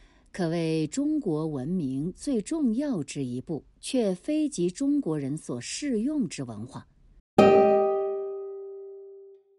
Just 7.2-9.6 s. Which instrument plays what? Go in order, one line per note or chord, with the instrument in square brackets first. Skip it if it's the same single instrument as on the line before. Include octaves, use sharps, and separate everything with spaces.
[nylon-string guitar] G4 D#5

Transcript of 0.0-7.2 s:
可谓中国文明最重要之一步，却非及中国人所适用之文化。